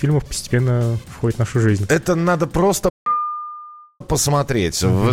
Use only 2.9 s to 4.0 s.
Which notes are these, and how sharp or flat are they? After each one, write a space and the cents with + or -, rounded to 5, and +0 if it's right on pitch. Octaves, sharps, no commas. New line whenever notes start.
D6 +45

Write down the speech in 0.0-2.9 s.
фильмах, постепенно входит в нашу жизнь. Это надо просто